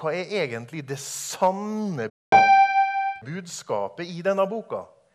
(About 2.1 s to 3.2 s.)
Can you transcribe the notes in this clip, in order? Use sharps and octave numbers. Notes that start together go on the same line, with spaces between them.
G5